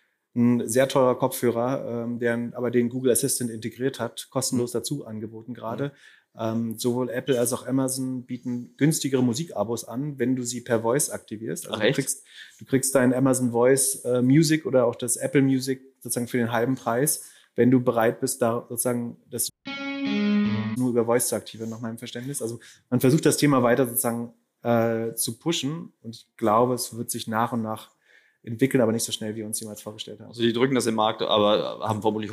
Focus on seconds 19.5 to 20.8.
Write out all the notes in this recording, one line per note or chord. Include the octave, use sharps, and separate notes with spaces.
C#4
G#3
A2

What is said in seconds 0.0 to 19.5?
ein sehr teurer Kopfhörer, ähm, der aber den Google Assistant integriert hat, kostenlos mhm. dazu angeboten gerade. Ähm, sowohl Apple als auch Amazon bieten günstigere Musikabos an, wenn du sie per Voice aktivierst. Also Ach, du kriegst, du kriegst dein Amazon Voice äh, Music oder auch das Apple Music sozusagen für den halben Preis, wenn du bereit bist, da sozusagen das